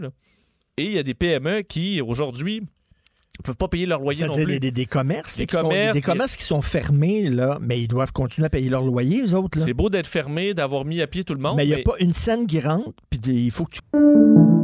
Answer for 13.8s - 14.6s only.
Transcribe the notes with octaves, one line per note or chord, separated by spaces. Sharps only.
D4
A3
E3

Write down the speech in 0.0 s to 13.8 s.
là. Et il y a des PME qui, aujourd'hui, ne peuvent pas payer leur loyer non plus. des, des- des commerces, Des qui sont- commerces, des commerces qui sont fermés, là, mais ils doivent continuer à payer leur loyer, eux autres. C'est beau d'être fermé, d'avoir mis à pied tout le monde. Mais il n'y a mais- pas une scène qui rentre, puis il faut que tu